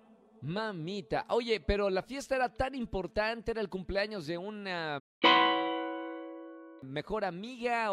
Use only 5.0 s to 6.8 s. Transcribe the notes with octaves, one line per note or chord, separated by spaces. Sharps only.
E4 B4 C#5 F#5 B5 C6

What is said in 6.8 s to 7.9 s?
mejor amiga